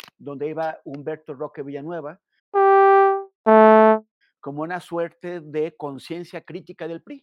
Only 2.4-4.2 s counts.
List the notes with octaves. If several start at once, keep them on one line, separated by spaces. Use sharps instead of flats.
G4
A3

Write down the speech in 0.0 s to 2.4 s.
donde iba Humberto Roque Villanueva